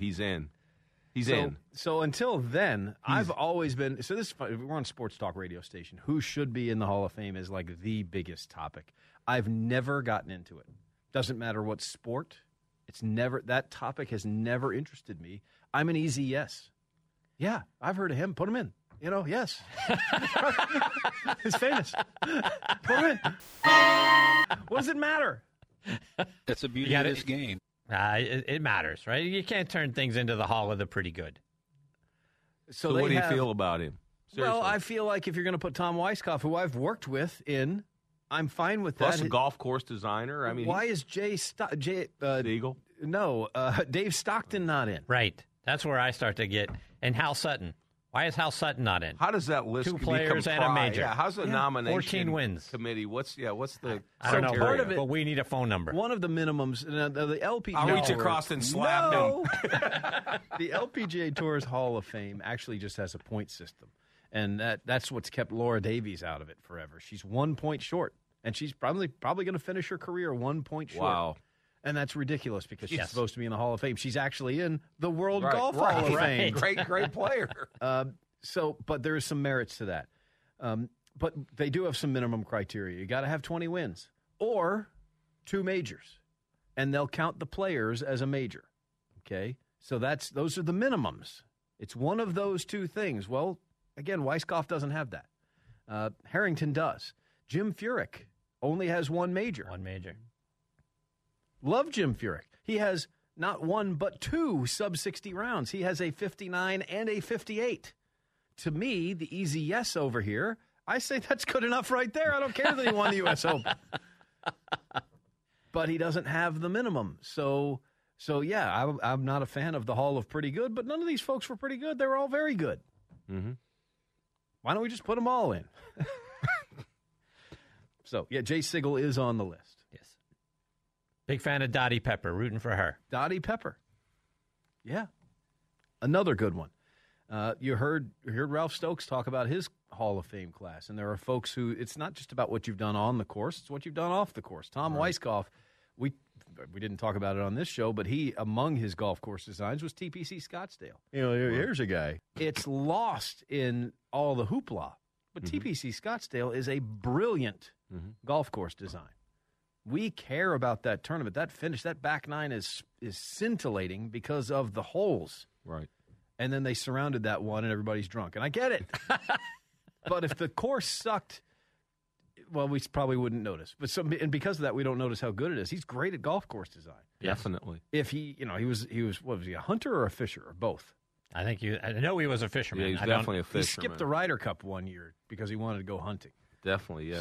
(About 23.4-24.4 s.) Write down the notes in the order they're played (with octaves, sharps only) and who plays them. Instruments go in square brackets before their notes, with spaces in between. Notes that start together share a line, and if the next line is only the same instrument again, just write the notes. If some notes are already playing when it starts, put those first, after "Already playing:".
[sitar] C#3 D#4 E4 [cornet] A#5 [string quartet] C6 [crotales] D#6 A#6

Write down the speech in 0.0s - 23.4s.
He's in. He's so, in. So until then, I've always been. So this is fun. we're on sports talk radio station. Who should be in the Hall of Fame is like the biggest topic. I've never gotten into it. Doesn't matter what sport. It's never that topic has never interested me. I'm an easy yes. Yeah, I've heard of him. Put him in. You know, yes. He's famous. Put him in.